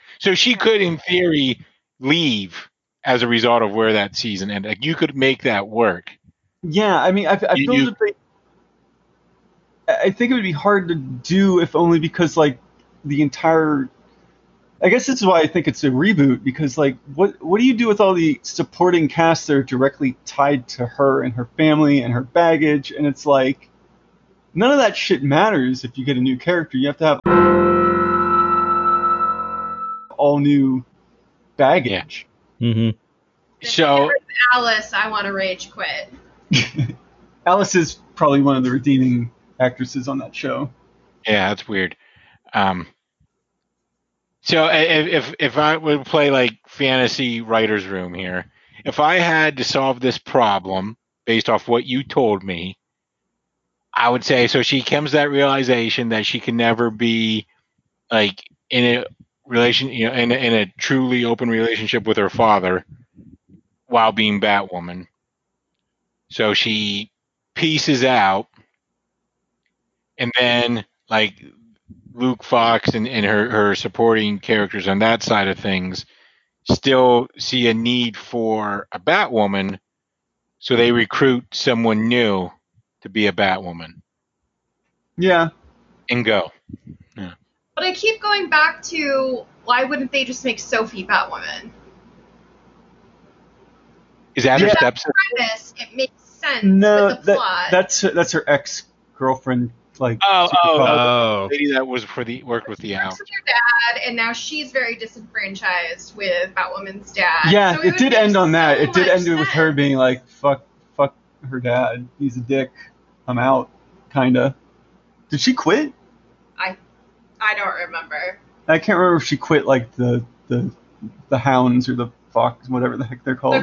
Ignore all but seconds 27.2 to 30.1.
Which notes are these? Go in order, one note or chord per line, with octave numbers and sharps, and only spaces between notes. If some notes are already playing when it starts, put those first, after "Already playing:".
F1 G3 F4 C5 E6